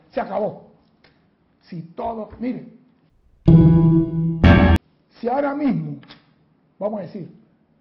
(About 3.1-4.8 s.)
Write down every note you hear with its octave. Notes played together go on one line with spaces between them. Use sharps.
E3
E2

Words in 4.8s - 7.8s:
si ahora mismo, vamos a decir,